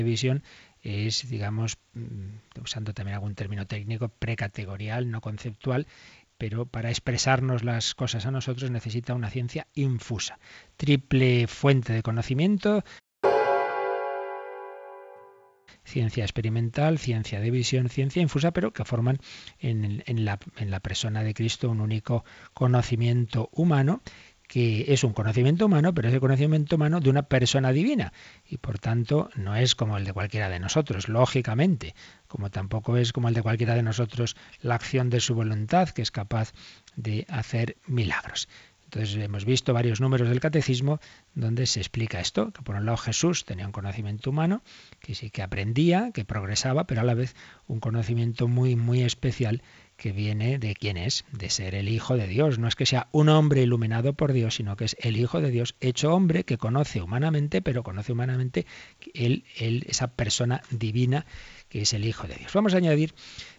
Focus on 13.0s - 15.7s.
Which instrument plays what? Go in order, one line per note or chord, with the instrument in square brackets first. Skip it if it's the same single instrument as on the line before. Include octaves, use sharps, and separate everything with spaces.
[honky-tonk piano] G4 A4 B4 C#5 F5 G#5